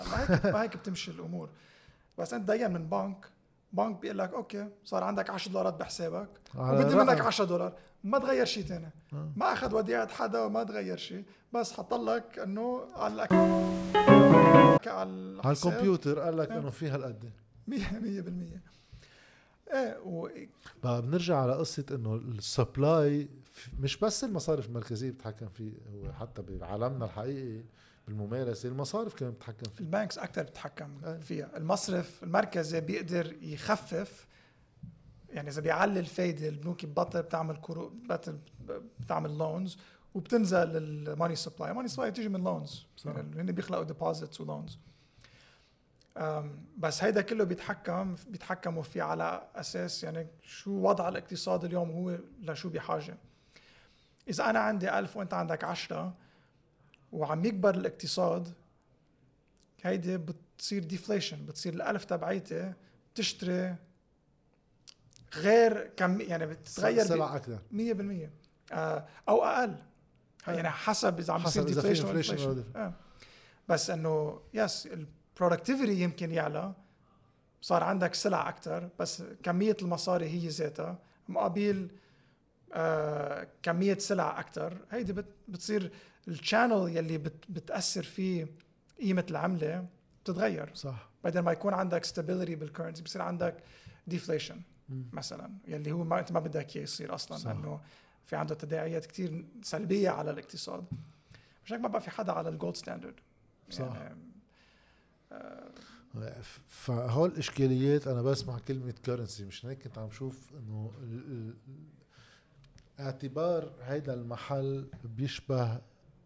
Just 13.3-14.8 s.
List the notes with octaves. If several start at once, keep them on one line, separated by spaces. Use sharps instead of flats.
F#3 E4
G#4
C#3 G3 G#3 C#4 C5 C#5
E3 D#4 B4
E4 C#5
D3 C4 C#4 D#4 B4 C#5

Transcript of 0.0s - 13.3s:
ما هيك ما هيك بتمشي الأمور. بس أنت دين من بنك بنك بيقول لك أوكي صار عندك 10 دولارات بحسابك وبدي. منك 10 دولار. ما تغير شيء تاني. آه. ما أخذ وديعة حدا وما تغير شيء بس حط لك إنه على.